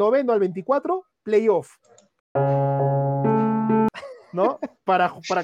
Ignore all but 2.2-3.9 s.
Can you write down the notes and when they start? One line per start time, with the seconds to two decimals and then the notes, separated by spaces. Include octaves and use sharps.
2.35 C#3
2.79 C#3
3.24 A3
3.69 A3